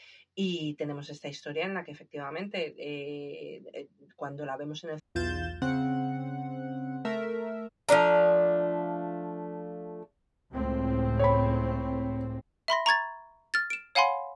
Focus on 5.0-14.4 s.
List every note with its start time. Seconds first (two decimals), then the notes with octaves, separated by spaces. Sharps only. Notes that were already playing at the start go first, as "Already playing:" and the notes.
5.15 B1 E2 F4 G6 A6 E7
5.62 C#3 C4 F#5
7.05 A3 A#4 E5
7.89 F3 A3 D4 A#5
10.51 C#2 A2 C4
11.19 C#5 B5
12.68 E5 B5 C6 A#6
12.86 A#5 C#6 G#6 A6
13.54 F6 A6
13.70 D7 E7
13.95 C#5 F5 F#5 G#5 B5 C6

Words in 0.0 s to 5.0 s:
Y tenemos esta historia en la que efectivamente eh, eh, cuando la vemos en el